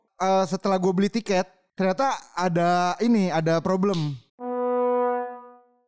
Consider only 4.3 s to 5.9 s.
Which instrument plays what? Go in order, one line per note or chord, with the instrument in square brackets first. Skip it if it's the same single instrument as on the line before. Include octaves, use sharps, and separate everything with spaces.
[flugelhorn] B3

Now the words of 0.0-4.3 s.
eh, setelah gue beli tiket, ternyata ada ini ada problem.